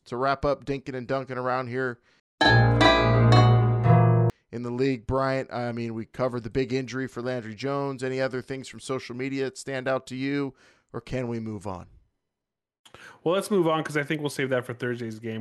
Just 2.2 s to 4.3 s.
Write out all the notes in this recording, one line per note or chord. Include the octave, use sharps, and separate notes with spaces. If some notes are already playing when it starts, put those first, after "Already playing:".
A#1 G#3 A4 G5 G#5
E4 G4 D#6 G6 D7
F#4
A#2 E3 F#3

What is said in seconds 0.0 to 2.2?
to wrap up Dinkin and dunking around here